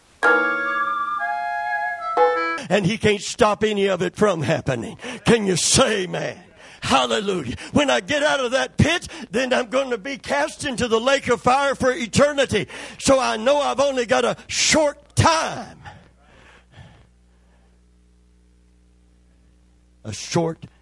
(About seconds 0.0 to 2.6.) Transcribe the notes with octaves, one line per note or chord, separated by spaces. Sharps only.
D#3 E3 A#3 C#5 D6 F6 G#6
F5 G#5
E5
A4 B4 F5 G#5
E4